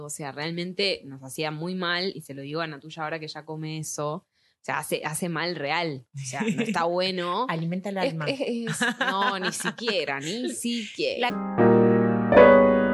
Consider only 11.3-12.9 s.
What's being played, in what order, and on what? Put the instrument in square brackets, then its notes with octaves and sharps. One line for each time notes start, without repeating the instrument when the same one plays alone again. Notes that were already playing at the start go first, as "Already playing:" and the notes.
Already playing: [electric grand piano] G3 C4 D#4 G#4
A#2 G3 A#3 D#4 F#4
[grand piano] D5
[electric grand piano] G3 B3 D#4 G#4 [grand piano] B4 C#5